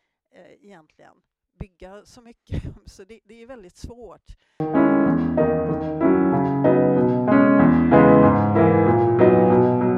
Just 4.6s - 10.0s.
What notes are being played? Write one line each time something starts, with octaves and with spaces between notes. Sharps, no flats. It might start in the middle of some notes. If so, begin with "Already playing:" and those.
Already playing: D#3
G#3 C#4 E4
E2
D#3 A#3 D#4
D#3
F#3 C#4 E4
C#3
F#3 B3 D#4
B2
G#3 C#4
E2
C#3 E3 G#3 B3
G#2
E3 A#3 E4
A#2
F#3 B3 D#4
B2
F#3